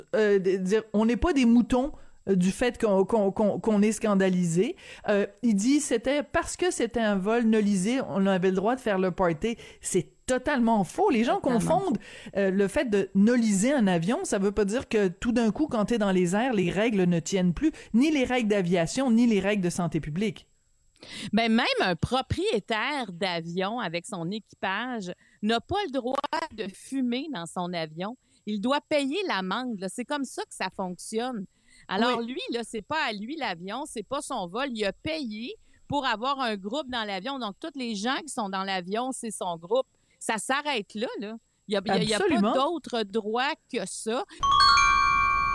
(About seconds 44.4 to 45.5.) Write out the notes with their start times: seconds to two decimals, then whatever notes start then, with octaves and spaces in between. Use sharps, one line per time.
44.43 C#6
44.52 D6
44.60 G6
44.69 F6
44.77 D7